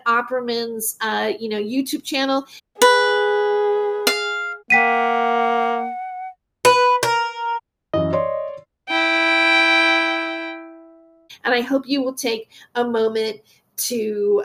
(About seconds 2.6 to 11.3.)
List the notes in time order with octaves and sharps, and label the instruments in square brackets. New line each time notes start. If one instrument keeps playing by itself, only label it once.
[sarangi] G#4 [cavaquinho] B4
[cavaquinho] F5
[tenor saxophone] A#3 [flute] F#5 [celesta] G5 B6 D#7
[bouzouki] B4
A#4
[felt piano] F#2 E3 [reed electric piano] D#5
[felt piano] C#5 D5 C6
[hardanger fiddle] E4 G5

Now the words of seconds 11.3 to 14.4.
and I hope you will take a moment to